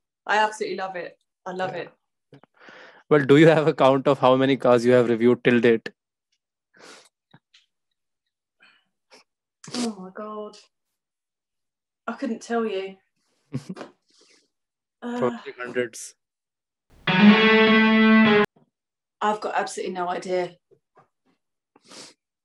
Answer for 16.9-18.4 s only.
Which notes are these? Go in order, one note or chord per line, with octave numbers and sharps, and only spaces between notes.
F#3
G#3
A3
A3
G#3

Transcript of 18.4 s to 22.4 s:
I've got absolutely no idea.